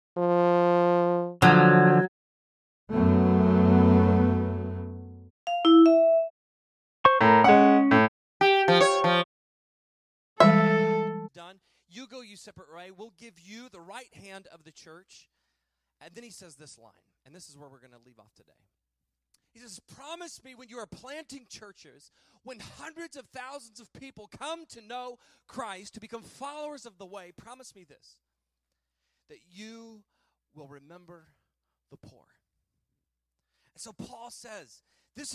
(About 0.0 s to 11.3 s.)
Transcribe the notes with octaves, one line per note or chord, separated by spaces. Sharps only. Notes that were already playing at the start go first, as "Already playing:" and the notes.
F3
D3 F3 F#3
F#2 F#3 A3 B3
F5
E4
E5
C5 C#6
A2 A#4
G#3 C#4 F#5
A2
G4
F3
C#5
F3
E3 G3 G#3 A4 E5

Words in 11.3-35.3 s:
done. You go you separate way. We'll give you the right hand of the church, and then he says this line, and this is where we're going to leave off today. He says, Promise me when you are planting churches, when hundreds of thousands of people come to know Christ, to become followers of the way, promise me this that you will remember the poor. And so Paul says, this